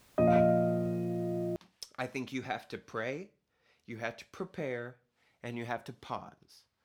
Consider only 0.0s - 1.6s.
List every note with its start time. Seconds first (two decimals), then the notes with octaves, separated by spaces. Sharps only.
0.18 A#2 F3 D#5
0.27 F5
0.36 D#5